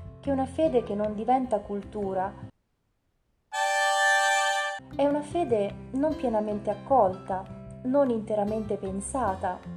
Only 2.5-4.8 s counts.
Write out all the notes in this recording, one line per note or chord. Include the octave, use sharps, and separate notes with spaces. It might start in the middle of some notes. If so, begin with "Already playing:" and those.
D5 G5 A5